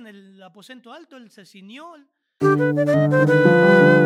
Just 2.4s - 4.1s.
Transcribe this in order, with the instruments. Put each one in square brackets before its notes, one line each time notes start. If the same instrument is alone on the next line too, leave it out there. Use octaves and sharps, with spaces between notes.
[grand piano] D3 [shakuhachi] G4
[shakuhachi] B4
D5
D5
[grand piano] D3 [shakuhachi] D#5
[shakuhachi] C5
[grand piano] D#3
[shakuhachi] B4
[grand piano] F3
G3
D3